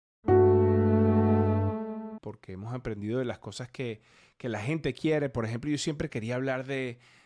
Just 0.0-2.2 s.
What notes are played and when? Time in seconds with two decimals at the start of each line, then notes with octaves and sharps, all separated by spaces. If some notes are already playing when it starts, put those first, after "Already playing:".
0.28 G2 G#3 A3 F#4